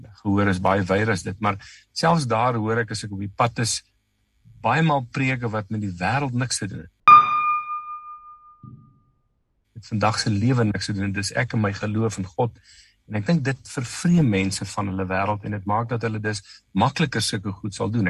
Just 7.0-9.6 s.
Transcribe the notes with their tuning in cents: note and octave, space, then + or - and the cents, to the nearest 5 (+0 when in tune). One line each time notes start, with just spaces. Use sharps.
D#6 -45